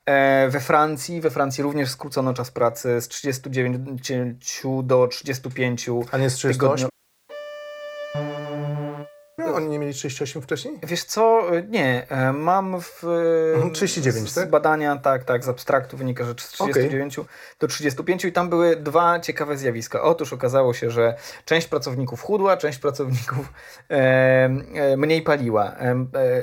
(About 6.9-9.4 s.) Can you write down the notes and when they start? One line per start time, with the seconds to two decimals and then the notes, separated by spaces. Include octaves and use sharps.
7.29 D5
8.15 D3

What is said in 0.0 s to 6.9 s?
we Francji. We Francji również skrócono czas pracy z 39 do 35 A nie z 38?